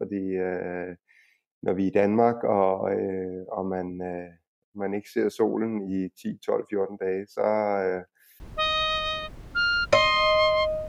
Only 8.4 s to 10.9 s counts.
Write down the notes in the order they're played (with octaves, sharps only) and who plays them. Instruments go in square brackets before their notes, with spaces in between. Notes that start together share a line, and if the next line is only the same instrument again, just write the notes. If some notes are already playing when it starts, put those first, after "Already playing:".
[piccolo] D#5
F6
[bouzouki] D#5 [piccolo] C6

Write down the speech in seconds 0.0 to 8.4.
Fordi øh, når vi er i Danmark, og, øh, og man, øh, man ikke ser solen i 10, 12, 14 dage, så, øh,